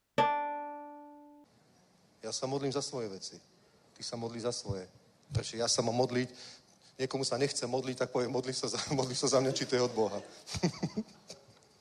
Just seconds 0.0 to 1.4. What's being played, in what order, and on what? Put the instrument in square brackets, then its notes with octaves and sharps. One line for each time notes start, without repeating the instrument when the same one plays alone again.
[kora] D4